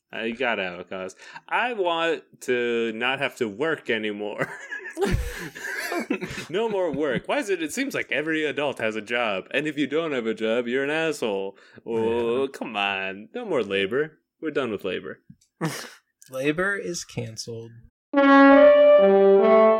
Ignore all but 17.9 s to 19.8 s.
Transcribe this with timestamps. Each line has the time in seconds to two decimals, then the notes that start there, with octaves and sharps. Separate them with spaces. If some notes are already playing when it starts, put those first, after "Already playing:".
18.14 C#4
18.52 D5
18.99 G3
19.39 A3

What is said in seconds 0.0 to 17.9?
I gotta have a cause. I want to not have to work anymore. no more work. Why is it? It seems like every adult has a job, and if you don't have a job, you're an asshole. Oh, come on! No more labor. We're done with labor. Labor is canceled.